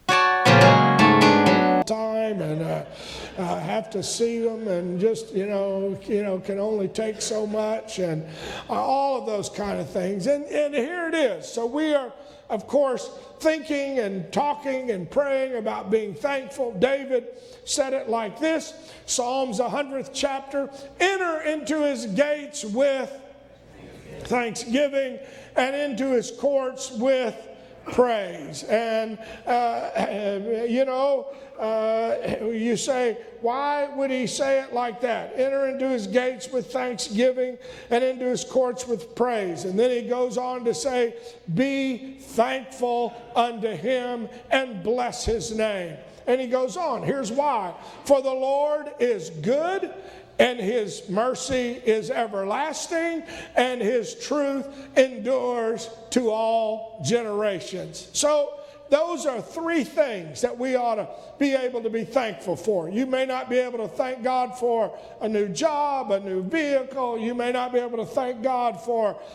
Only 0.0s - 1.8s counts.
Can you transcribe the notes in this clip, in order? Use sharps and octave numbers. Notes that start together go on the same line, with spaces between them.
F#4 C#5 D5 A5
A#2 C#3 F3 B3
F#3 G#3 A#3 F#4 G#4
G#2 A3 A5
G#3 B3 D4
F#3 B3